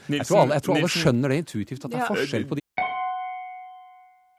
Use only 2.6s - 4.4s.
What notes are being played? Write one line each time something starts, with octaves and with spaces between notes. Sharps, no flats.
F#5 C6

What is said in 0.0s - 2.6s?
Nilsen, jeg tror, alle, jeg tror alle, skjønner det intuitivt, at det er forskjell på